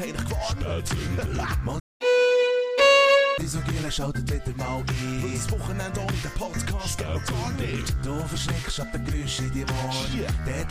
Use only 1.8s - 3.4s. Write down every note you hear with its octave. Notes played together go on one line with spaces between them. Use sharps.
B4
C#5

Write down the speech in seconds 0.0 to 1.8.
haben dich gewarnt. Spätzünder. Mal